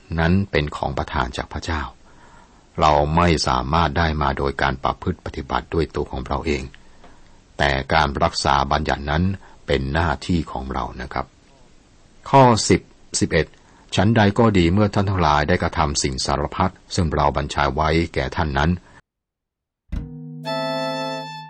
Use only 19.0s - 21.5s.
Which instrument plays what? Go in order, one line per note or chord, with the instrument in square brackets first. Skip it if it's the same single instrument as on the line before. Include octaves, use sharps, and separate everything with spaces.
[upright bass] D#3 B3
[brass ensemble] A3 C4 [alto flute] E5 [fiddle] A5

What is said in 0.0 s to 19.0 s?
นั้นเป็นของประทานจากพระเจ้าเราไม่สามารถได้มาโดยการประพฤติปฏิบัติด้วยตัวของเราเองแต่การรักษาบัญญัตินั้นเป็นหน้าที่ของเรานะครับข้อ 10 11ฉันใดก็ดีเมื่อท่านทั้งหลายได้กระทำสิ่งสารพัดซึ่งเราบัญชาไว้แก่ท่านนั้น